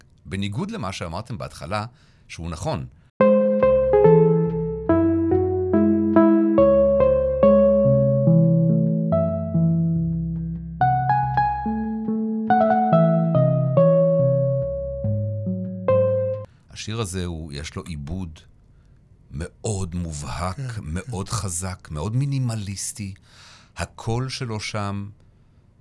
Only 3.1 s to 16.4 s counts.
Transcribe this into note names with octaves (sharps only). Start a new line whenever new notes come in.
G#3 C5
C2 C5
G#4
E3 A4
C2
F#2 E4
F#2 F#4
G#3 E4
G#3 E4
C#2 C#5
C#2 C5
G#3 C#5
C3
E3
A3
F#2 E5
E3
C2
C2
C3 F#5
G#5
C2
G#5
A3
A3
A3 F#5
E5
F#5
E3 E5
C3 D#5
E3 C#5
C3
C2
G#2
F#3
G#2 C5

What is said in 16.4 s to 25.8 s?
השיר הזה, הוא, יש לו עיבוד מאוד מובהק, כן, מאוד חזק, מאוד מינימליסטי. הקול שלו שם,